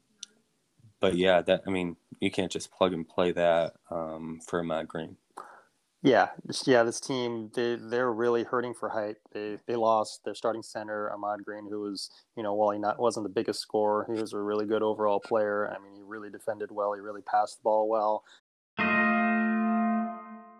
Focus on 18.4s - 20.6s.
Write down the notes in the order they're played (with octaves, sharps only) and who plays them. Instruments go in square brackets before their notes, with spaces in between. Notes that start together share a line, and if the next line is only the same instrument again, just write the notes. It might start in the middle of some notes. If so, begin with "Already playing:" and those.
[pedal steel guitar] A3 F4 D#5